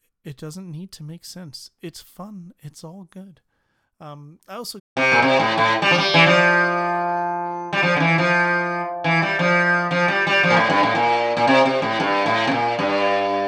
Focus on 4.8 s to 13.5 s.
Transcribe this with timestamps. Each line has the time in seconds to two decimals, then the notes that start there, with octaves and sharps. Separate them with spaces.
4.97 C3
5.12 A#2
5.22 C3
5.40 A2
5.58 A2
5.82 G3
5.91 F3
5.98 G3
6.14 E3
6.26 F3
7.73 G3
7.83 F3
7.96 D3
8.00 E3
8.18 F3
9.04 E3
9.22 G3
9.39 F3
9.91 F3
10.08 G3
10.27 G3
10.43 F3
10.50 A#2
10.57 A2
10.70 G2
10.83 A2
10.95 A#2
11.37 A#2
11.47 C3
11.65 C3
11.82 A2
12.00 G2
12.26 A2
12.47 C3
12.51 A#2
12.79 G2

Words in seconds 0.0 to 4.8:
it doesn't need to make sense. It's fun. It's all good. Um, I also